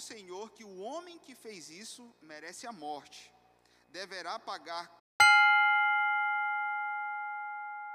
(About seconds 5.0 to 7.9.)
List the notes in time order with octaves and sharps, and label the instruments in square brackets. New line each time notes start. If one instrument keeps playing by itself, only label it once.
[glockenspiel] G#5 F6 C7 F#7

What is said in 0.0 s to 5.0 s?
Senhor que o homem que fez isso merece a morte. Deverá pagar